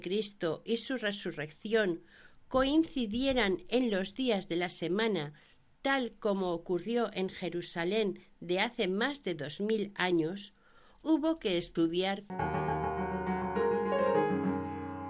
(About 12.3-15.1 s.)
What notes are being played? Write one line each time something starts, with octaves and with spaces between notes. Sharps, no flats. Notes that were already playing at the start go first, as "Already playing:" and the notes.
Already playing: F#3
D#2
D#2
D#2
D#2
F#3
F#3
F#3
F#3
G#3 A#4
G#3
G#3
C#5
G#3 C5
A#4
D#3 G#4
F#2
F#2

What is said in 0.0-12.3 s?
Cristo y su resurrección coincidieran en los días de la semana, tal como ocurrió en Jerusalén de hace más de dos mil años, hubo que estudiar